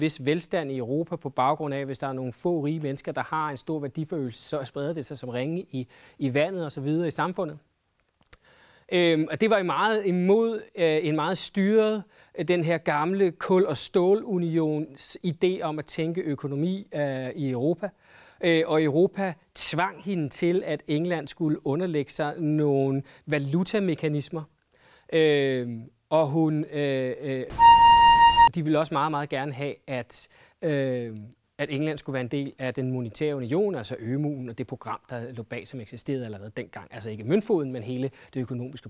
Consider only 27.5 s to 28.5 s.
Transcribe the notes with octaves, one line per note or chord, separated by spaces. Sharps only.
A#5
A#5